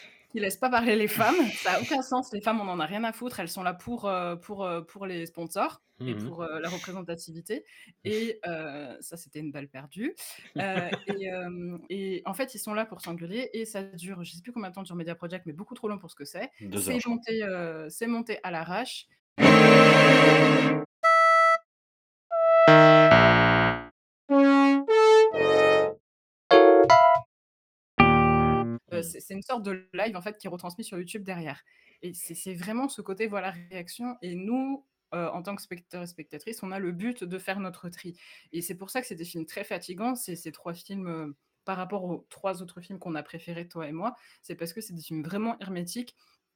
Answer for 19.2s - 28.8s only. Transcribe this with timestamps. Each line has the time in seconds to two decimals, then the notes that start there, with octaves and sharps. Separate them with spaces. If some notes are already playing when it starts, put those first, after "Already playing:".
19.39 D3 D#3 A3 C4 C#5
21.04 E5
22.34 E5
22.67 D#3
23.11 A#1
24.31 C#4
24.89 A4
25.33 F#1 G#2 A4 D#5
26.51 E4 F#4 A4 A#4 C#5 F5
26.90 E5 F5 B5
28.00 D#2 A#2 G4